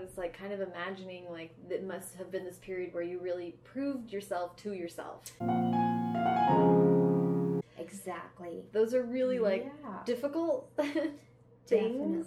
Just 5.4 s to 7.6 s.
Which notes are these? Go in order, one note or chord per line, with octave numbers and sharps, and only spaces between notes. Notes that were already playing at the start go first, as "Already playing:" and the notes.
Already playing: A#2 F3 C4 F5
F#5
G#5
F5
F#5
G#5
F2 C#3 F3 G#3 A#5